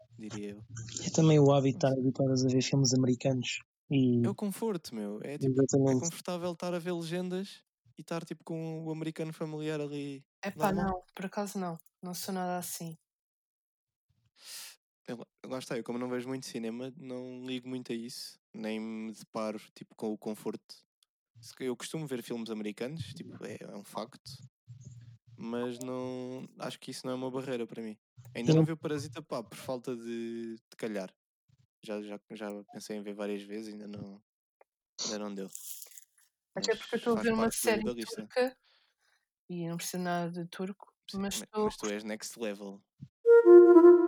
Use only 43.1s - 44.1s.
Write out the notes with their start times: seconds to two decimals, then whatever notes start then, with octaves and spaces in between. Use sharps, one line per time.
43.26 A#4
43.45 F4
43.65 F4
43.74 E4
43.83 F4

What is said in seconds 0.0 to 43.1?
diria eu. É também o hábito de estar habituadas a ver filmes americanos. E É o conforto, meu. É tipo, é confortável estar a ver legendas e estar tipo com o americano familiar ali Epá, normal. não, por acaso não, não sou nada assim. Eu, lá está, eu como não vejo muito cinema, não ligo muito a isso, nem me deparo tipo, com o conforto. Eu costumo ver filmes americanos, tipo, é, é um facto, mas não acho que isso não é uma barreira para mim. Ainda não não- vi o Parasita, pá, por falta de, de calhar. Já, já, já pensei em ver várias vezes, ainda não, ainda não deu. Até Mas porque eu estou a ver uma série turca e não percebo nada de turco, Sim, mas ma- estou mas tu és next level.